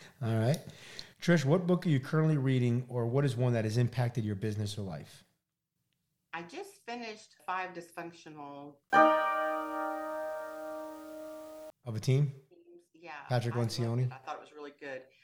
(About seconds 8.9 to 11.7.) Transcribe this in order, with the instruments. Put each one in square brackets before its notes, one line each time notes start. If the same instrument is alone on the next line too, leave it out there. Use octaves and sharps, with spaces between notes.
[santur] D#4 A#4 D5 G5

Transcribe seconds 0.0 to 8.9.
All right. Trish, what book are you currently reading, or what is one that has impacted your business or life? I just finished five dysfunctional